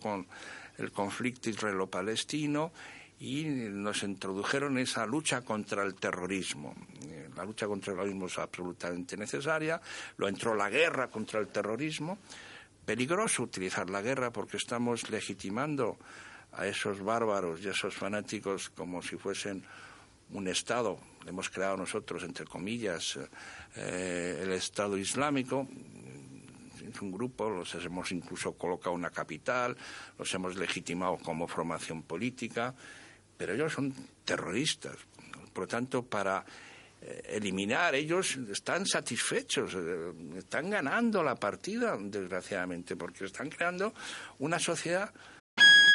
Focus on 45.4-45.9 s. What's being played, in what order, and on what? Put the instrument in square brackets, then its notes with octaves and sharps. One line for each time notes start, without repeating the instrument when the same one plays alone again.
[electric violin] G#6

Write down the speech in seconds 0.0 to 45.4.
con el conflicto israelo-palestino y nos introdujeron esa lucha contra el terrorismo. Eh, la lucha contra el terrorismo es absolutamente necesaria, lo entró la guerra contra el terrorismo. Peligroso utilizar la guerra porque estamos legitimando a esos bárbaros y a esos fanáticos como si fuesen un Estado, hemos creado nosotros, entre comillas, eh, el Estado Islámico, es un grupo, los hemos incluso colocado una capital, los hemos legitimado como formación política, pero ellos son terroristas. Por lo tanto, para eh, eliminar, ellos están satisfechos, eh, están ganando la partida, desgraciadamente, porque están creando una sociedad